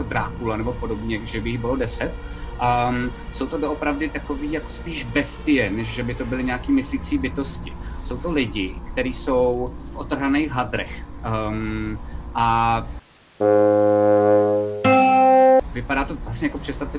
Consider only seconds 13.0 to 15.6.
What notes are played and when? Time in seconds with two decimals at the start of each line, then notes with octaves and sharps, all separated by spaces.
13.41 G#2
14.84 C4